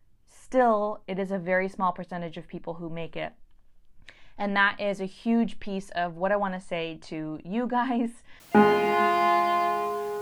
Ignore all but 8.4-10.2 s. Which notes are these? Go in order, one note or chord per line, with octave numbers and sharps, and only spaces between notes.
G#3 F4